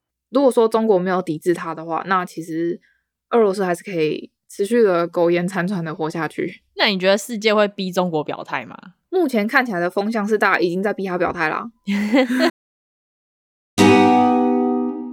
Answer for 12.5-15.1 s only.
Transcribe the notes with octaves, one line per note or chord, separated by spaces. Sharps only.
B3 D#4 G4 F#5 G#5